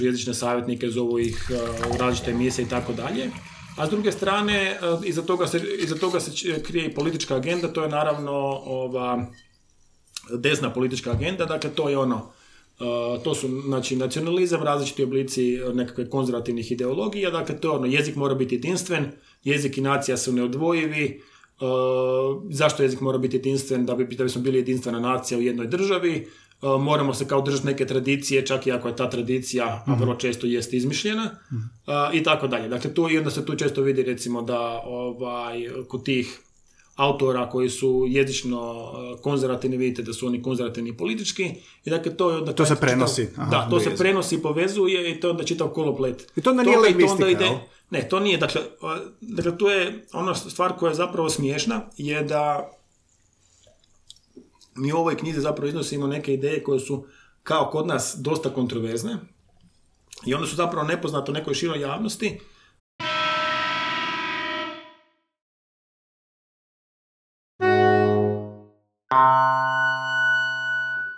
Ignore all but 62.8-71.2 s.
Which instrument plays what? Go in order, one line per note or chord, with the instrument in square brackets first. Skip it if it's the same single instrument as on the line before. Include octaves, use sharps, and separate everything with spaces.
[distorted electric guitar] D#4 E4
[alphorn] G#2 [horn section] F#4
[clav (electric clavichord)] C3 [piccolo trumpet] F#6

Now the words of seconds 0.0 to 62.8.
jezične savjetnike, zovu ih u različite emisije i tako dalje. A s druge strane, iza toga se, iza toga se krije i politička agenda, to je naravno ova, desna politička agenda, dakle to je ono, to su znači, nacionalizam, različiti oblici nekakve konzervativnih ideologija, dakle to je ono, jezik mora biti jedinstven, jezik i nacija su neodvojivi, zašto jezik mora biti jedinstven, da, bi, da bismo bili jedinstvena nacija u jednoj državi, uh, moramo se kao držati neke tradicije, čak i ako je ta tradicija, a vrlo često jest izmišljena, uh, i tako dalje. Dakle, tu, i onda se tu često vidi recimo da ovaj, kod tih autora koji su jezično konzervativni, vidite da su oni konzervativni politički. I dakle, to, da to se prenosi. da, to se prenosi, povezuje i to onda čitav koloplet. I to onda nije lingvistika, ide, ne, to nije. Dakle, dakle, tu je ona stvar koja je zapravo smiješna, je da mi u ovoj knjizi zapravo iznosimo neke ideje koje su kao kod nas dosta kontroverzne i one su zapravo nepoznate u nekoj široj javnosti.